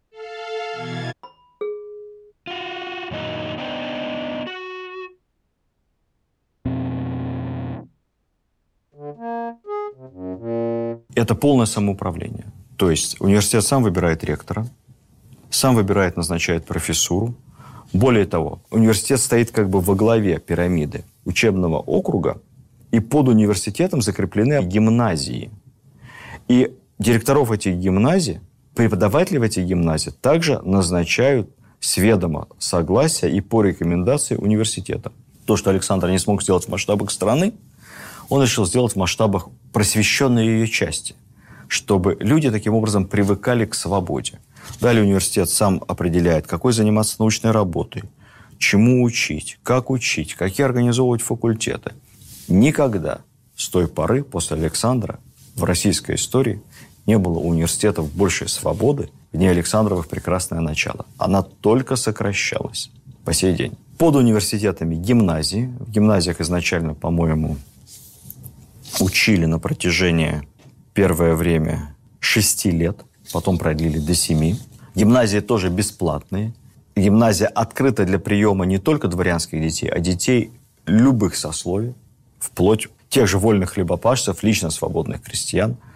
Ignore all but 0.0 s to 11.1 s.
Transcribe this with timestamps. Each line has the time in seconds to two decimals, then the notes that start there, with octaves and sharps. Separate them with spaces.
0.11 A4 F5
0.71 B2 E3 G#6 A6
1.23 B5
1.61 G#4
2.47 F4 F#4
3.11 F#2 A#2 D#3 D#4 E4 F#4
3.58 B3 D4 D#4 C5 G5
4.47 F#4
6.66 F2 B2 C4
8.95 D3
9.17 A#3
9.67 G#4
9.93 C3
10.09 F#2
10.36 A#2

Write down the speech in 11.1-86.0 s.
Это полное самоуправление. То есть университет сам выбирает ректора, сам выбирает, назначает профессуру. Более того, университет стоит как бы во главе пирамиды учебного округа, и под университетом закреплены гимназии. И директоров этих гимназий, преподаватели в этих гимназиях также назначают с ведома согласия и по рекомендации университета. То, что Александр не смог сделать в масштабах страны, он решил сделать в масштабах просвещенной ее части, чтобы люди таким образом привыкали к свободе. Далее университет сам определяет, какой заниматься научной работой, чему учить, как учить, какие организовывать факультеты. Никогда с той поры, после Александра, в российской истории не было университетов большей свободы в дни Александровых прекрасное начало. Она только сокращалась по сей день. Под университетами гимназии. В гимназиях изначально, по-моему, учили на протяжении первое время шести лет, потом продлили до семи. Гимназии тоже бесплатные. Гимназия открыта для приема не только дворянских детей, а детей любых сословий вплоть тех же вольных хлебопашцев, лично свободных крестьян,